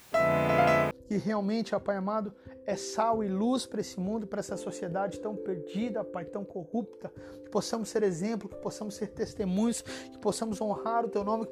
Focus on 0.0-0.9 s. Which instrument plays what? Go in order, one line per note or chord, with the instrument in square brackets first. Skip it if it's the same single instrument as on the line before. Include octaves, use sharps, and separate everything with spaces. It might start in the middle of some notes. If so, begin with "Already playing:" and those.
[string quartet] F2 D3 F3 G#3 B3 [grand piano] E5
[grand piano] E5
F5
E5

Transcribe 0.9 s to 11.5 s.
que realmente, Pai amado, é sal e luz para esse mundo, para essa sociedade tão perdida, Pai, tão corrupta, que possamos ser exemplo, que possamos ser testemunhos, que possamos honrar o Teu nome, que